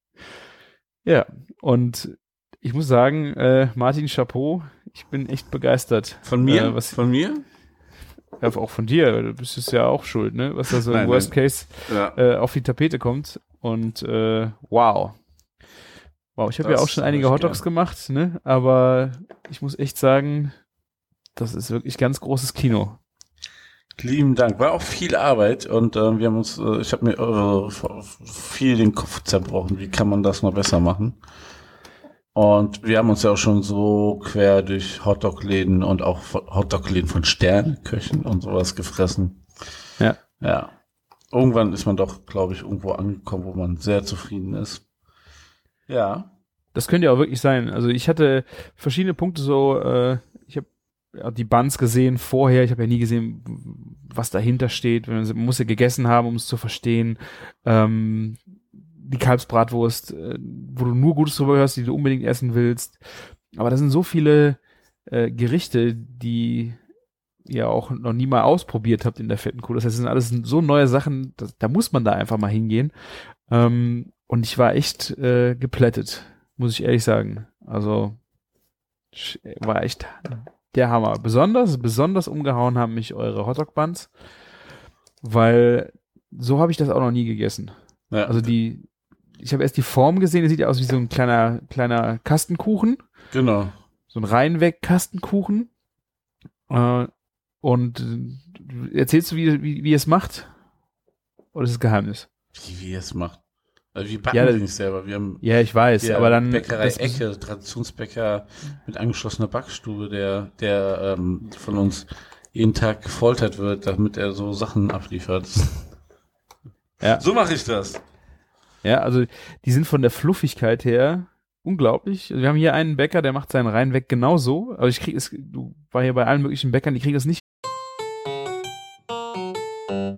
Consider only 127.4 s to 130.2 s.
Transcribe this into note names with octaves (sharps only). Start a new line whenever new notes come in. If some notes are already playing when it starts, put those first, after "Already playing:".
C5
A4
C#3
F#4
G5
A#3
F#3
A4
G2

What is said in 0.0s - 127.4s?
Ja, und ich muss sagen, äh, Martin Chapeau, ich bin echt begeistert. Von mir? Äh, was, Von mir? ja, auch von dir, du bist es ja auch schuld, ne? Was da so im Worst nein. Case Ja. äh, auf die Tapete kommt. Und äh, wow. Wow, ich habe ja auch schon einige Hotdogs gemacht, ne? Aber ich muss echt sagen, das ist wirklich ganz großes Kino. Lieben Dank. War auch viel Arbeit und äh, wir haben uns, äh, ich habe mir äh, viel den Kopf zerbrochen. Wie kann man das noch besser machen? Und wir haben uns ja auch schon so quer durch Hotdog-Läden und auch Hotdog-Läden von Sternköchen und sowas gefressen. Ja. Ja. Irgendwann ist man doch, glaube ich, irgendwo angekommen, wo man sehr zufrieden ist. Ja. Das könnte ja auch wirklich sein. Also ich hatte verschiedene Punkte so, äh, ich habe ja, die Buns gesehen vorher, ich habe ja nie gesehen, was dahinter steht. Man muss ja gegessen haben, um es zu verstehen. Ähm, die Kalbsbratwurst, äh, wo du nur Gutes drüber hörst, die du unbedingt essen willst. Aber da sind so viele äh, Gerichte, die ihr auch noch nie mal ausprobiert habt in der fetten Kuh. Das heißt, das sind alles so neue Sachen, da, da muss man da einfach mal hingehen. Ähm, und ich war echt äh, geplättet, muss ich ehrlich sagen. Also war echt der Hammer. Besonders, besonders umgehauen haben mich eure Hotdog Buns, weil so habe ich das auch noch nie gegessen. Ja. Also die, ich habe erst die Form gesehen, die sieht ja aus wie so ein kleiner, kleiner Kastenkuchen, genau. so ein Reinweg-Kastenkuchen. Äh, und äh, erzählst du, wie, wie, wie es macht? Oder ist es Geheimnis? Wie wir es macht. Also wir backen Ja, das- nicht selber. Wir haben Ja, ich weiß, der aber dann. Bäckerei Ecke, Traditionsbäcker mit angeschlossener Backstube, der, der ähm, von uns jeden Tag gefoltert wird, damit er so Sachen abliefert. Ja. So mache ich das. Ja, also die sind von der Fluffigkeit her unglaublich. Also wir haben hier einen Bäcker, der macht seinen Reinweg genauso. Also ich krieg es, du war hier bei allen möglichen Bäckern, die kriegen das nicht